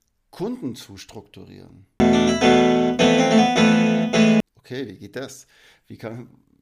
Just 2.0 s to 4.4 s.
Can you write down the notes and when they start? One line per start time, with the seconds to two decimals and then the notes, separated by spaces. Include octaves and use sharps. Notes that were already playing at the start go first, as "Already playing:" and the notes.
Already playing: E2 B2 A3
2.13 D4
2.28 E4
2.41 E2 B2 A3 B3
2.99 F2 E3 A3 B3
3.19 C4
3.31 A3
3.38 B3
3.56 F2 E3 A3 B3
4.13 A2 E3 G#3